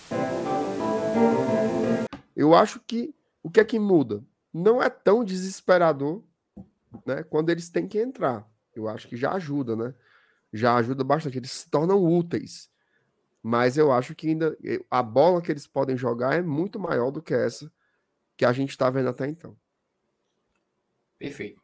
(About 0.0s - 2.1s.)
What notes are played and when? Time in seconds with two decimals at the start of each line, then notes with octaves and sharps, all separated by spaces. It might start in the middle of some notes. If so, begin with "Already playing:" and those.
0.11 C3 E3 G3 C4
0.28 F2
0.45 D3 G3 D4 G4
0.62 G2
0.80 E3 A3 E4
0.97 E3
1.14 A#3 D4 G4 A#4
1.31 C3
1.48 E3 A3 C4
1.65 F2
1.83 C3 F3 A#3